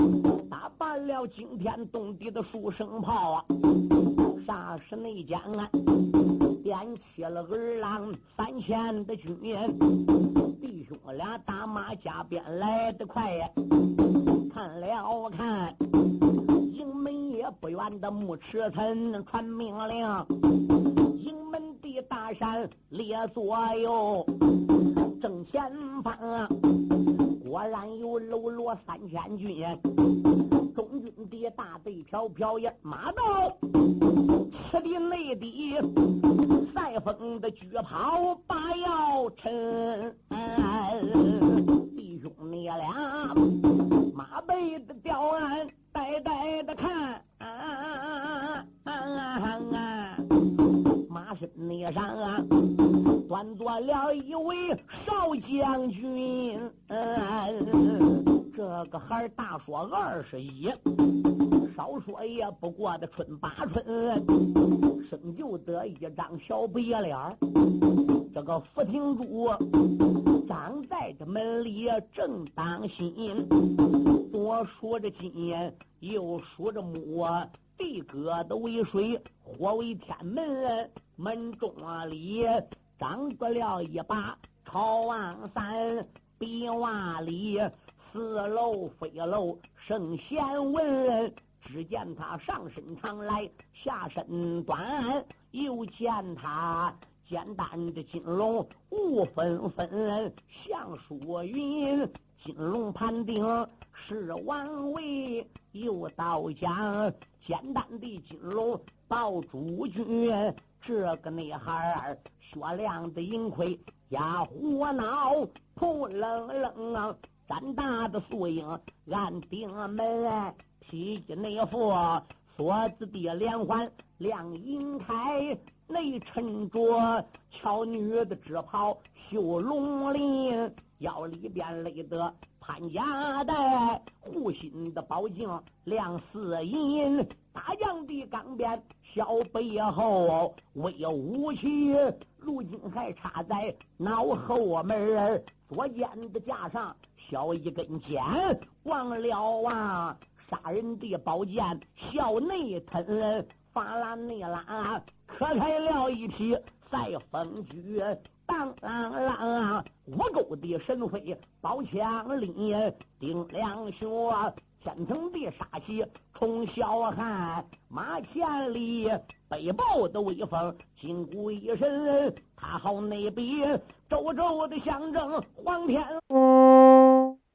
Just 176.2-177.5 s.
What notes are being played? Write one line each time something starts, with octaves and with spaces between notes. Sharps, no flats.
C4